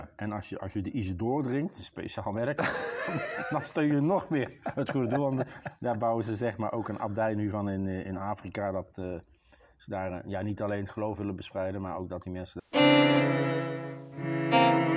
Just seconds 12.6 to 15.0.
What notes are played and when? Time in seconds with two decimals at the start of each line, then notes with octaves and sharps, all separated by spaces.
12.75 C#3 E3 C4 D4
14.17 C#3 E3
14.52 A#3 C4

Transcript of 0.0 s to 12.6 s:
ja. En als je, als je de Isidore drinkt, een speciaal merk, dan steun je nog meer het goede doel. Want daar bouwen ze zeg maar ook een abdij nu van in, in Afrika. Dat ze daar ja, niet alleen het geloof willen bespreiden, maar ook dat die mensen